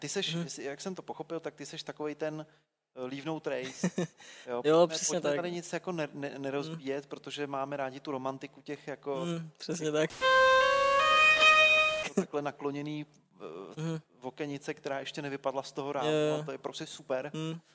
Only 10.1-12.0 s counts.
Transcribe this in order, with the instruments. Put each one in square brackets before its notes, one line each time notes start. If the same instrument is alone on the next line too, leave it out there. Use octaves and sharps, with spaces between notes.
[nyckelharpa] C5
C#5
D#5
D#5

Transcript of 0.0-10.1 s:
Ty seš, hmm. jak jsem to pochopil, tak ty seš takový ten eh, leave no trace. Jo, jo přesně tak. tady nic jako ne, ne, nerozbíjet, hmm. protože máme rádi tu romantiku těch jako, hmm, přesně těch, tak.